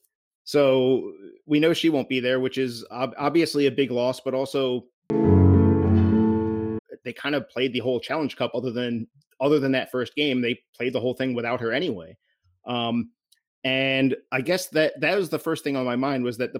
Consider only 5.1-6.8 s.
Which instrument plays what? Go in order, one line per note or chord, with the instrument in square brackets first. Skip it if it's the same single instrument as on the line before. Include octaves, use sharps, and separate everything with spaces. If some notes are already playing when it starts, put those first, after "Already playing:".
Already playing: [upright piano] C#3 E3 A3
[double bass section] F#2 [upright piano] C#3
[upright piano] E3 A3
[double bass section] F#2 [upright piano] A2
[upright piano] A3